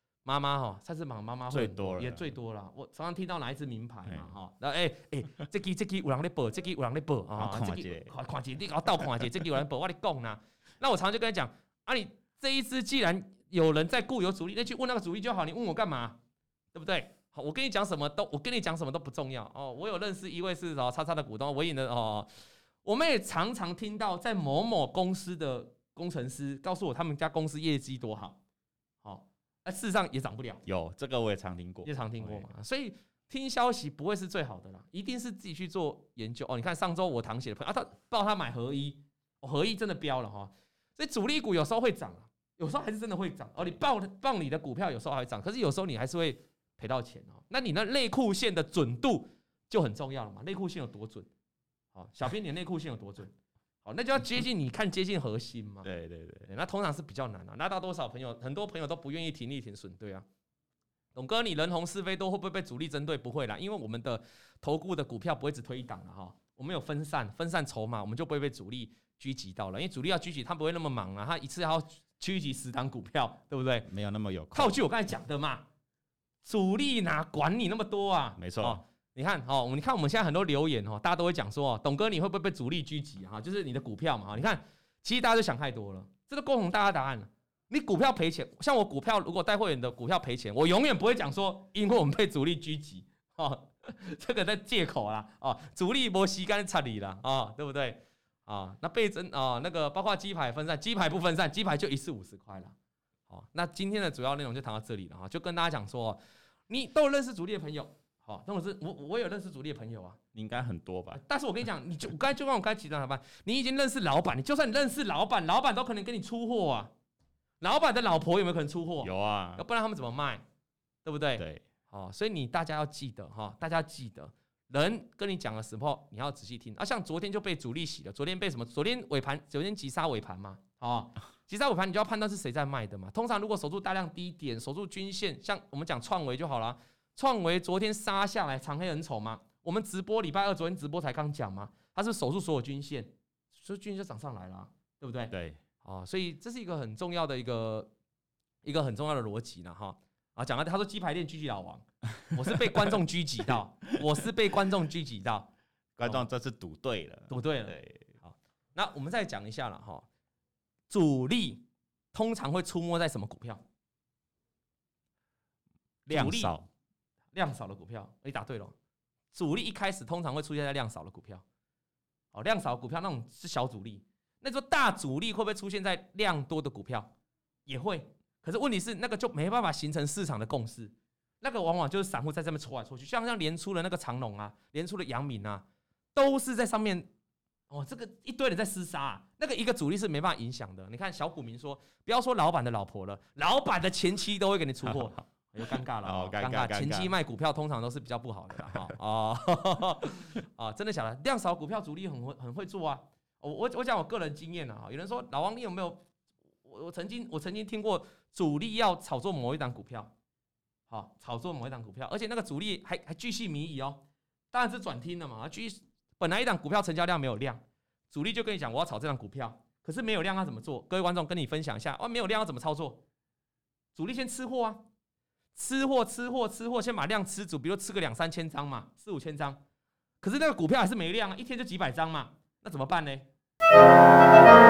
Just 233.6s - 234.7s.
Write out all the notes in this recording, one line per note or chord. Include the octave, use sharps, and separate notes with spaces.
E5
F2 C#3 F3 D#5
E5
E5
A2 F3 A#3 D#5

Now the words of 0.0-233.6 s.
妈妈哈，菜市场妈妈最多了，也最多了。我常常听到哪一支名牌嘛哈，然后哎哎，这支这支有人在报，这支有人在报啊，这支看看姐，你搞倒看姐，这支有人报，我跟你讲呐。那我常常就跟他讲啊，你这一支既然有人在固有主力，那去问那个主力就好，你问我干嘛？对不对？好，我跟你讲什么都，我跟你讲什么都不重要哦。我有认识一位是哦，叉叉的股东，我也能哦。我们也常常听到在某某公司的工程师告诉我，他们家公司业绩多好，好，哎，事实上也涨不了。有这个我也常听过，也常听过嘛。所以听消息不会是最好的啦，一定是自己去做研究哦。你看上周我堂姐的朋友啊，他报他买合一，合一真的飙了哈。所以主力股有时候会涨啊，有时候还是真的会涨哦。你报报你的股票有时候还会涨，可是有时候你还是会。赔到钱哦，那你那内裤线的准度就很重要了嘛？内裤线有多准？好，小编你内裤线有多准？好，那就要接近你看接近核心嘛？对对对，那通常是比较难啊。拉到多少朋友？很多朋友都不愿意停利停损，对啊。董哥，你人红是非多，会不会被主力针对？不会啦，因为我们的投顾的股票不会只推一档了哈。我们有分散分散筹码，我们就不会被主力狙击到了。因为主力要狙击，他不会那么忙啊，他一次要狙击十档股票，对不对？没有那么有。套句我刚才讲的嘛。主力哪管你那么多啊？没错，你看哦，你看我们现在很多留言哦，大家都会讲说哦，董哥你会不会被主力狙击哈？就是你的股票嘛，你看，其实大家都想太多了，这个共同大家答案了。你股票赔钱，像我股票如果带会员的股票赔钱，我永远不会讲说，因为我们被主力狙击哦，这个在借口啦哦，主力没时间插你了哦，对不对啊？那倍增啊，那个包括鸡排分散，鸡排不分散，鸡排就一次五十块了。好，那今天的主要内容就谈到这里了哈，就跟大家讲说，你都认识主力的朋友，好，那我是我我有认识主力的朋友啊，你应该很多吧？但是我跟你讲，你就我刚才就跟我刚才提到的吧，你已经认识老板，你就算你认识老板，老板都可能跟你出货啊，老板的老婆有没有可能出货？有啊，要不然他们怎么卖？对不对？对，好，所以你大家要记得哈，大家记得，人跟你讲的时候，你要仔细听啊。像昨天就被主力洗了，昨天被什么？昨天尾盘，昨天急杀尾盘嘛。哦，急杀尾盘你就要判断是谁在卖的嘛。通常如果守住大量低点，守住均线，像我们讲创维就好了。创维昨天杀下来，长黑很丑吗。我们直播礼拜二昨天直播才刚讲嘛，它是守住所有均线，所以均线就涨上来了，对不对？对，哦，所以这是一个很重要的一个一个很重要的逻辑呢，哈。啊，讲了，他说鸡排店狙击老王，我是被观众狙击到，我是被观众狙击到，观众这次赌对了，赌对了。好，那我们再讲一下了哈。主力通常会出没在什么股票？量少，量少的股票。你答对了。主力一开始通常会出现在量少的股票。哦，量少的股票那种是小主力。那说大主力会不会出现在量多的股票？也会。可是问题是，那个就没办法形成市场的共识。那个往往就是散户在这边戳来戳去，像像连出的那个长龙啊，连出的阳明啊，都是在上面。哦，这个一堆人在厮杀啊，那个一个主力是没办法影响的。你看小股民说，不要说老板的老婆了，老板的前妻都会给你出货，就尴尬了，哦，尴尬。前期卖股票通常都是比较不好的哈。哦，啊，真的假的？量少股票主力很会很会做啊。我我我讲我个人经验啊，有人说老王你有没有？我我曾经我曾经听过主力要炒作某一档股票，好，炒作某一档股票，而且那个主力还还巨细靡遗哦，当然是转听的嘛，巨。本来一档股票成交量没有量，主力就跟你讲我要炒这档股票，可是没有量要怎么做？各位观众跟你分享一下，哦，没有量要怎么操作？主力先吃货啊，吃货吃货吃货，先把量吃足，比如吃个两三千张嘛，四五千张，可是那个股票还是没量啊，一天就几百张嘛，那怎么办呢？